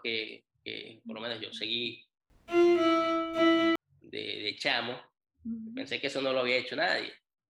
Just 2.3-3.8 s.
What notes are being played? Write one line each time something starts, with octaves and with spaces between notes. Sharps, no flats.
F4
E4
E4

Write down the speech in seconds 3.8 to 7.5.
de, chamo, pensé que eso no lo había hecho nadie.